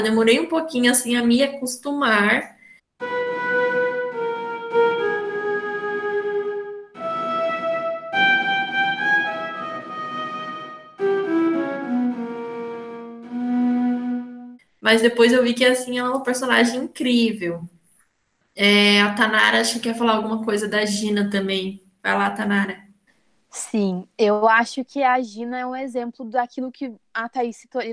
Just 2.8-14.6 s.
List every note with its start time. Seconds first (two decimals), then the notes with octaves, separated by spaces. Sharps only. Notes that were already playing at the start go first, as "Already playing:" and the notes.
3.01 B4
3.29 B4
4.14 A#4
4.72 A#4
5.01 G#4
5.29 G#4
7.00 E5
8.13 G5
8.42 G5
8.70 G5
9.00 G#5
9.28 E5
9.57 D#5
9.84 D#5
10.99 G4
11.27 E4
11.56 C#4
11.85 B3
12.13 A#3
13.27 B3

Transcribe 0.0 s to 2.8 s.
Demorei um pouquinho assim a me acostumar,